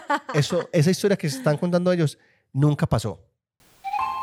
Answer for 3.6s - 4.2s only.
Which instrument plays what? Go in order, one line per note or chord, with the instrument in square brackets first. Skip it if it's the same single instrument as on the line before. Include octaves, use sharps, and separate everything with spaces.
[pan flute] G5
G#5
[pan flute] A5 [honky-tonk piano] C6